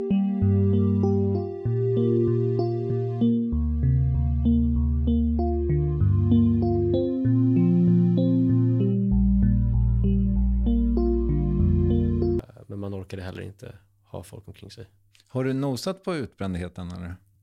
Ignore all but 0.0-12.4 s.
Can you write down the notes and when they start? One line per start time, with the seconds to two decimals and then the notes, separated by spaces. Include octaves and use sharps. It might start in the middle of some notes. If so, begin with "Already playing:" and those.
Already playing: A#3 G4
0.11 G3
0.42 G2
0.73 A#3
1.03 G4
1.35 F4
1.65 A#2
1.97 A#3
2.28 A#2
2.59 F4
2.90 A#2
3.21 A#3
3.52 D2
3.83 C3
4.14 D2
4.45 A#3
4.76 D2
5.07 A#3
5.39 F4
5.70 D3
6.00 G2
6.31 A#3
6.62 F4
6.94 C4
7.25 A#2
7.56 F3
7.88 A#2
8.18 C4
8.50 A#2
8.80 G3
9.11 A#1
9.43 A#2
9.74 A#1
10.04 G3
10.36 A#1
10.66 A#3
10.97 F4
11.29 D3
11.60 F2
11.90 A#3
12.22 F4